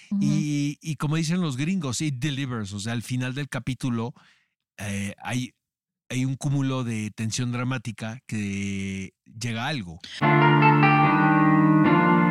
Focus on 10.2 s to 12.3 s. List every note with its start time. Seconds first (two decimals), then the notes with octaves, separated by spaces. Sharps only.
10.21 D3 A3 D4 F4
10.42 A#4
10.62 A4
10.83 G4
11.03 D#3 G3 D4
11.84 F3 A#3 D4 F4